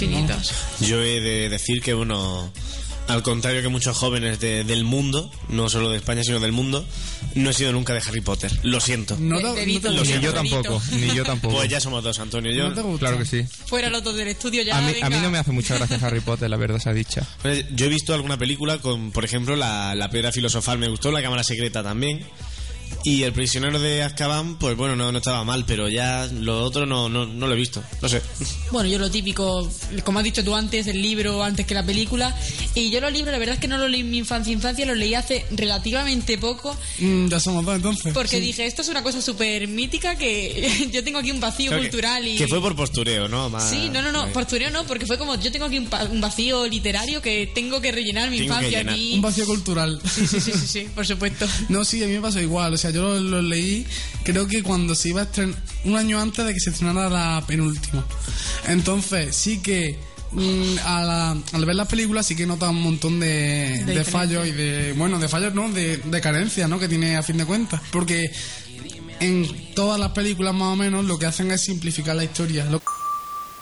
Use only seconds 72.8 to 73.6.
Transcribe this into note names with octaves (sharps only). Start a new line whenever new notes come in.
D6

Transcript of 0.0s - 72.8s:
finitos. Yo he de decir que, bueno, al contrario que muchos jóvenes de- del mundo, no solo de España, sino del mundo, no he sido nunca de Harry Potter. Lo siento. No. Ni yo tampoco, ni yo tampoco. Pues ya somos dos, Antonio y yo. Claro que sí. Fuera los dos del estudio ya. A mí, a mí venga. no me hace mucha gracia Harry Potter, la verdad sea dicha. Pues Yo he visto alguna película con, por ejemplo, la, la piedra filosofal me gustó, la cámara secreta también. Y el prisionero de Azkaban, pues bueno, no, no estaba mal, pero ya lo otro no, no, no lo he visto. No sé. Bueno, yo lo típico, como has dicho tú antes, el libro antes que la película. Y yo los libros, la verdad es que no los leí en mi infancia, infancia, los leí hace relativamente poco. Mm, ya somos dos entonces. Porque Sí. dije, esto es una cosa súper mítica que yo tengo aquí un vacío Creo que- cultural y... Que fue por postureo, ¿no? Más- Sí, no, no, no, eh, postureo no, porque fue como, yo tengo aquí un, un vacío literario que tengo que rellenar mi Tengo que infancia aquí. Un vacío cultural. Sí, sí, sí, sí, sí, por supuesto. No, sí, a mí me pasó igual. O sea, yo lo, lo leí, creo que cuando se iba a estrenar, un año antes de que se estrenara la penúltima. Entonces, sí que mm, a la- al ver las películas sí que nota un montón de, fallos y de, bueno, de fallos, ¿no? De, de carencias, ¿no? Que tiene a fin de cuentas. Porque en todas las películas más o menos lo que hacen es simplificar la historia, lo